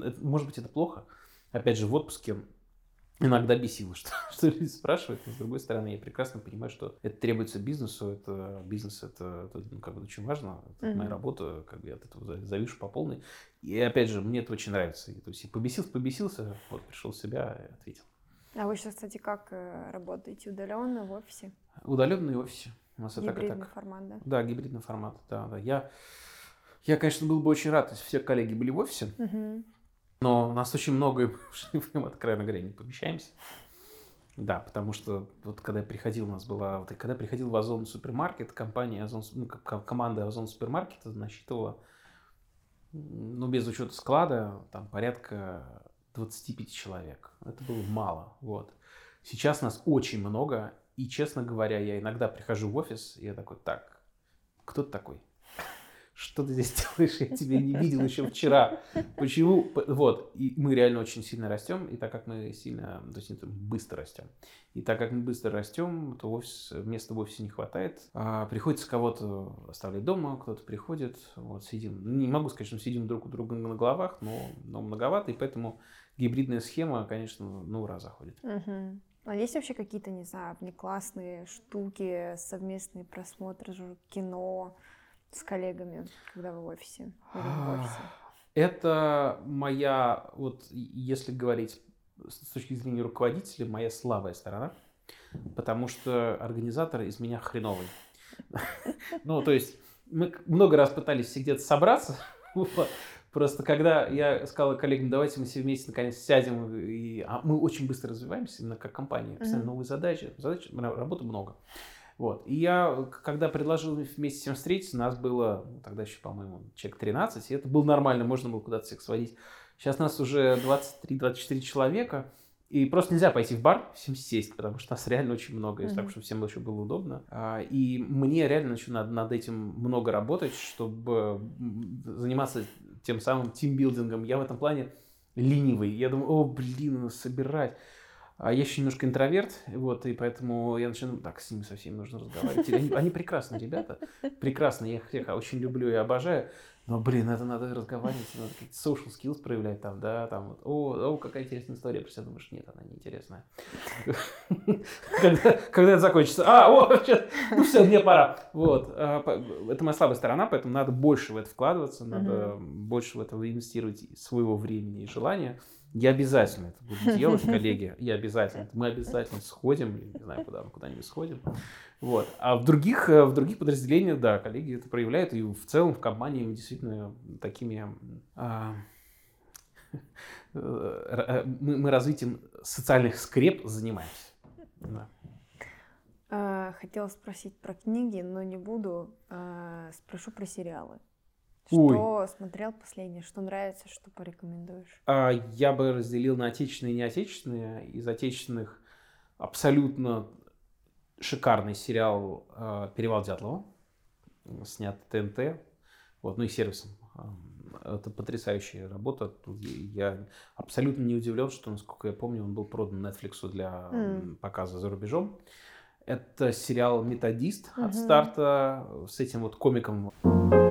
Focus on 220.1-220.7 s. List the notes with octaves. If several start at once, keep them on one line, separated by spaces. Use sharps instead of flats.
F#2 F3 A#3
F3 G#4 C5